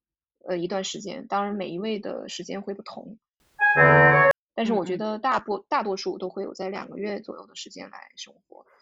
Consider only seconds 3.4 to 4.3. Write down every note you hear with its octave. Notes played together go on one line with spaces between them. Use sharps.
G#5
E2 D3 C4
C#5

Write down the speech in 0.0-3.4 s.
呃，一段时间，当然每一位的时间会不同，